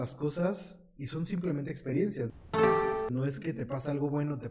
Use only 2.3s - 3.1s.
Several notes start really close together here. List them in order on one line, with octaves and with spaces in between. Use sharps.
A3 A4 G4